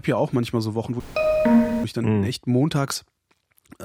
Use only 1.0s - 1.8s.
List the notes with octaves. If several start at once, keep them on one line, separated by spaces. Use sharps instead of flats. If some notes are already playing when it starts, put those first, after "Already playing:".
D#5
A#3